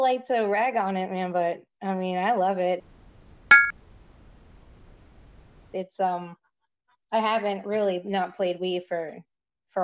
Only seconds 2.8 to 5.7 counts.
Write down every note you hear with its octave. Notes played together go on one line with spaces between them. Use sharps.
F6 G#6 C#7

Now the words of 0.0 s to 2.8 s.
like to rag on it, man, but I mean, I love it.